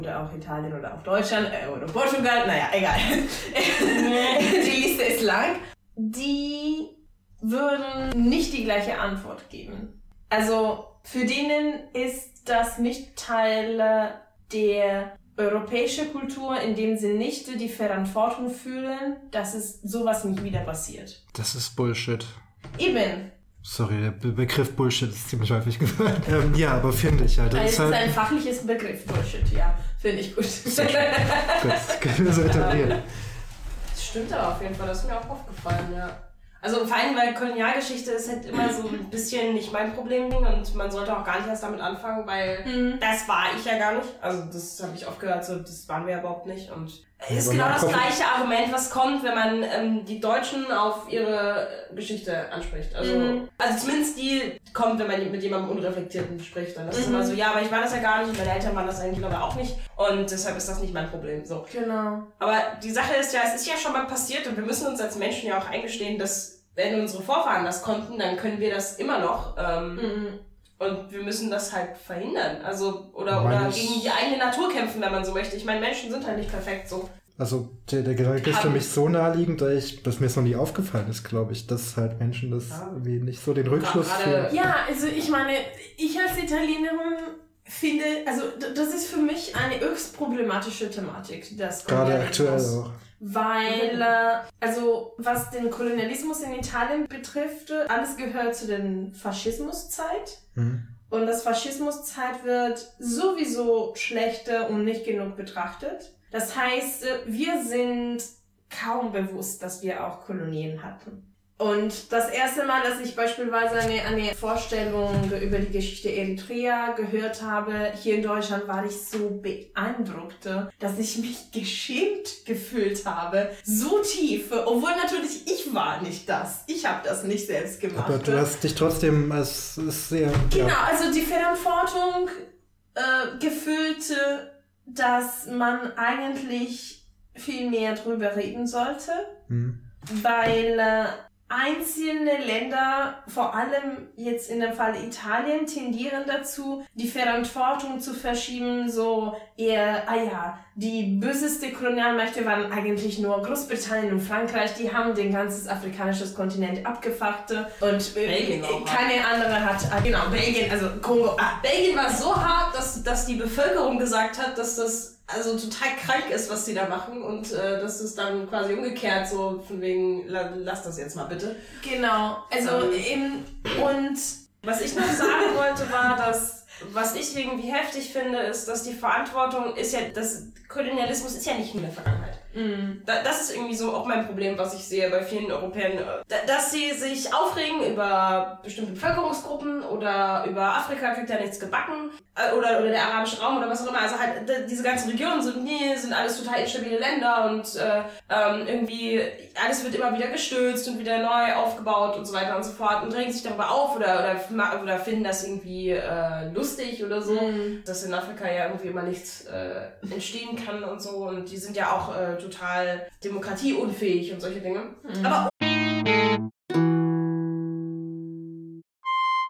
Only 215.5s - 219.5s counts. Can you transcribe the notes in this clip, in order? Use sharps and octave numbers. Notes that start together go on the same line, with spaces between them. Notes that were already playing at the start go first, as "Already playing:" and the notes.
A2 D#4
G#3 A4
E3 F#4
C6